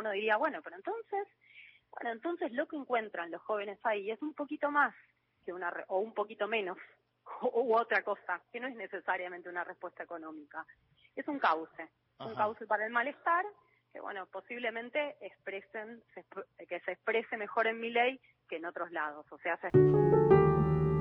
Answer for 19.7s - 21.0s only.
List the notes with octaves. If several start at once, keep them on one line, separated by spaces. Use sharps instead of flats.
D3 F#4
G#4
F3
A4
D#2 G4
D#2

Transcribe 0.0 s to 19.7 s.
Uno diría, bueno, pero entonces, bueno, entonces lo que encuentran los jóvenes ahí es un poquito más que una, o un poquito menos, u otra cosa, que no es necesariamente una respuesta económica. Es un cauce, Ajá. un cauce para el malestar que bueno, posiblemente expresen, se, que se exprese mejor en mi ley que en otros lados, o sea, se ha